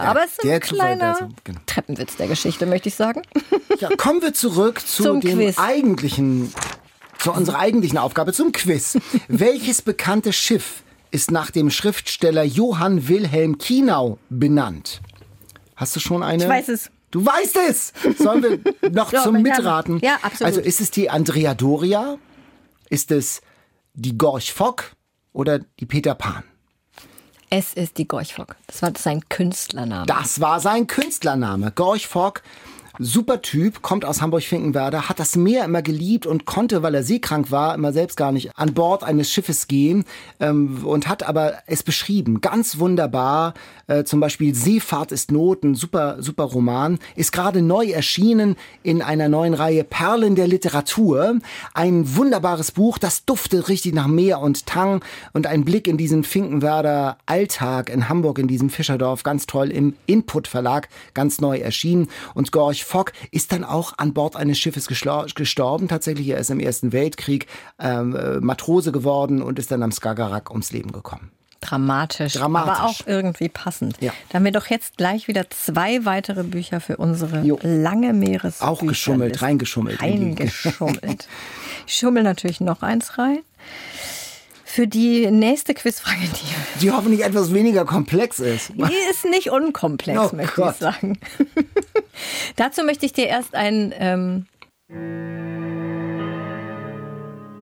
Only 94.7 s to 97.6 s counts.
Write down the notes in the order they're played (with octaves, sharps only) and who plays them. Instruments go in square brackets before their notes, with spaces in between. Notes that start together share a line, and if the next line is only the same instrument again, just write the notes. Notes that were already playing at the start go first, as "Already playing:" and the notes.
[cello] A2 [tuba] E3
[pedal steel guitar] G#3
[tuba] D3